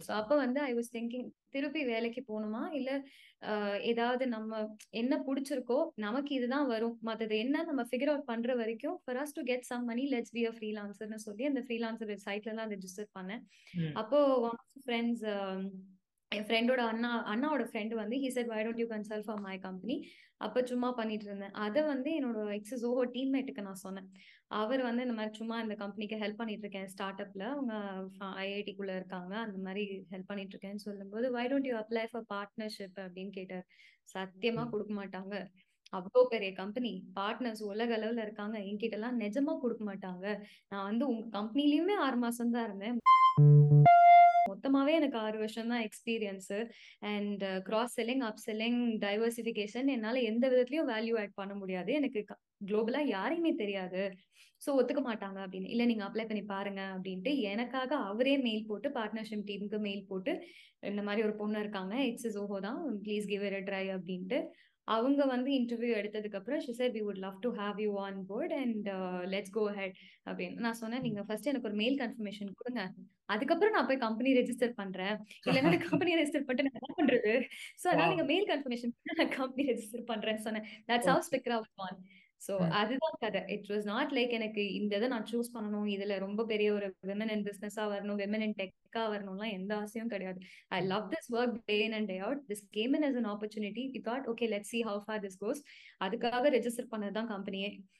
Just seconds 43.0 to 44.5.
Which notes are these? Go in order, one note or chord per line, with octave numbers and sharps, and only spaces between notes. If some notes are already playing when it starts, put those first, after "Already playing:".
C6
D3
D3
F5